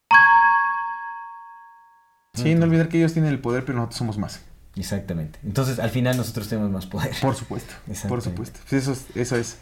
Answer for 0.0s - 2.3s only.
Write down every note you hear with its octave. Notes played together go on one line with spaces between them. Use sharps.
A#5 C#6 G#6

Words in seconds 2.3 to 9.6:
Sí, no olvidar que ellos tienen el poder, pero nosotros somos más. Exactamente. Entonces, al final nosotros tenemos más poder. Por supuesto, por supuesto. Pues eso, es- eso es.